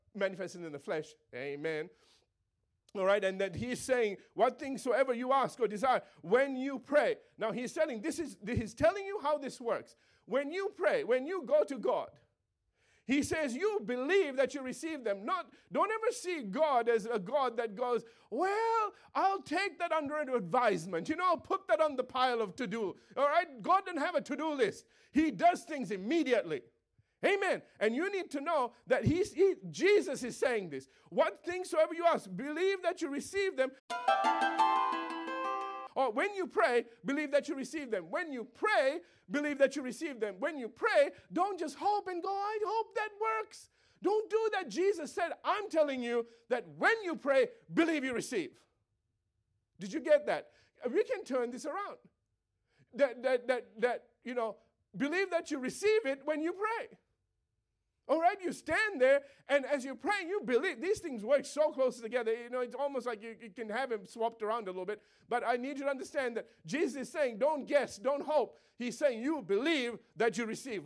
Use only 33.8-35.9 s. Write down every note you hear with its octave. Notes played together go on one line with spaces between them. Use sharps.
B4 F5
D5 E5 G5
E4 F5 A5
E4 E5 G5
G4 A5 C6
B4
E4
E4
C5
G4
C5